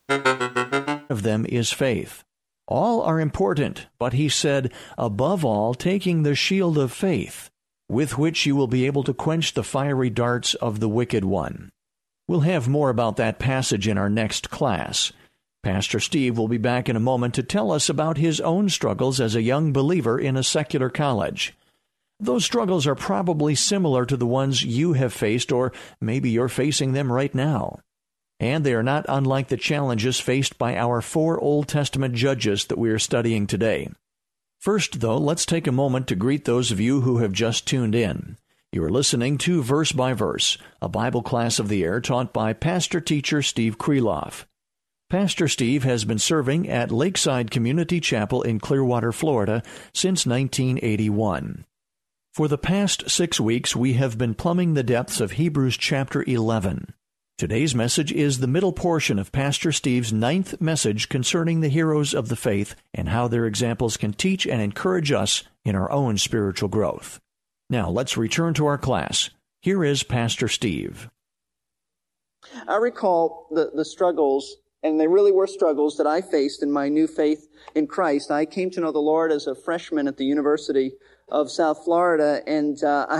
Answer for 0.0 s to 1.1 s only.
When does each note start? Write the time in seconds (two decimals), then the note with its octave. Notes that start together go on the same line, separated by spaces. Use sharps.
0.10 C#3
0.25 C3
0.40 B2
0.56 B2
0.72 C#3
0.87 D3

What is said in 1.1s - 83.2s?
of them is faith. All are important, but he said, above all, taking the shield of faith, with which you will be able to quench the fiery darts of the wicked one. We'll have more about that passage in our next class. Pastor Steve will be back in a moment to tell us about his own struggles as a young believer in a secular college. Those struggles are probably similar to the ones you have faced, or maybe you're facing them right now and they are not unlike the challenges faced by our four Old Testament judges that we are studying today. First, though, let's take a moment to greet those of you who have just tuned in. You are listening to Verse by Verse, a Bible class of the air taught by pastor teacher Steve Kreloff. Pastor Steve has been serving at Lakeside Community Chapel in Clearwater, Florida since 1981. For the past six weeks, we have been plumbing the depths of Hebrews chapter 11. Today's message is the middle portion of Pastor Steve's ninth message concerning the heroes of the faith and how their examples can teach and encourage us in our own spiritual growth. Now, let's return to our class. Here is Pastor Steve. I recall the, the struggles, and they really were struggles that I faced in my new faith in Christ. I came to know the Lord as a freshman at the University of South Florida, and uh, I